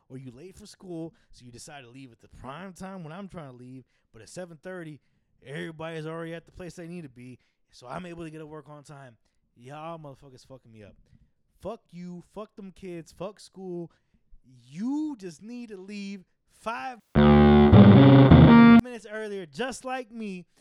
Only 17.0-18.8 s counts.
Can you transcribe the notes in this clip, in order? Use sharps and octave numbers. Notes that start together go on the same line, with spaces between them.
D2
G#2 B2 G3 G#3
C3 C#4
E2 C3 D#3 A#3
A#3